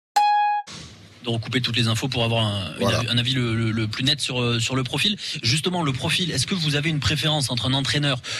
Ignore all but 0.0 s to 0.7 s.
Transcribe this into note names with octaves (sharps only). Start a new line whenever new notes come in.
G#5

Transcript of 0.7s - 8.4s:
de recouper toutes les infos pour avoir un, avis le, plus net sur euh, sur le profil. Justement, le profil. Est-ce que vous avez une préférence entre un entraîneur,